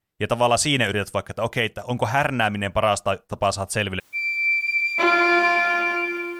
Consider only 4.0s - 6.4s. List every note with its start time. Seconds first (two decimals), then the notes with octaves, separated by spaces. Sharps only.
4.13 D7
4.99 F4